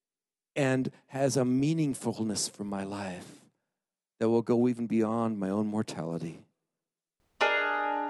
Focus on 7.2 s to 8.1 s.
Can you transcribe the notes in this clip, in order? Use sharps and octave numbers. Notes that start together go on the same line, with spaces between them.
D4 G#4 A#4 D#5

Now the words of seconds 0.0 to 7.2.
and has a meaningfulness for my life that will go even beyond my own mortality.